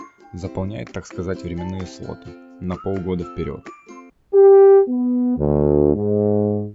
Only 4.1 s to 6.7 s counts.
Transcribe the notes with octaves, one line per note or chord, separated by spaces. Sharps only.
G4
B3
D2
G#2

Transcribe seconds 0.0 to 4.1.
Заполняет, так сказать, временные слоты на полгода вперед.